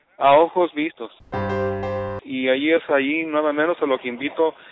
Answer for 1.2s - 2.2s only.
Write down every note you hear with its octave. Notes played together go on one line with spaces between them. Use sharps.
G2 G3 G4 C5
G4 C5
G4 C5